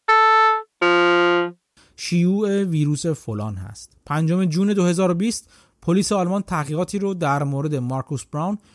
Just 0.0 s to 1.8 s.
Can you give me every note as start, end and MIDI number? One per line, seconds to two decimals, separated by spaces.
0.08 0.55 69
0.82 1.44 53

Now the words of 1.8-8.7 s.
شیوع ویروس فلان هست. 5 جون 2020 پلیس آلمان تحقیقاتی رو در مورد مارکوس براون